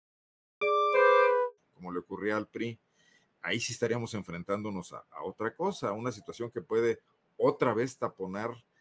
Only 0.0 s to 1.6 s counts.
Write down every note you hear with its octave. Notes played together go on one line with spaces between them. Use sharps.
G#4 D5 D6
G#4 B4 C5 G6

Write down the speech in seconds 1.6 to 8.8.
como le ocurría al PRI, ahí sí estaríamos enfrentándonos a, otra cosa, a una situación que puede otra vez taponar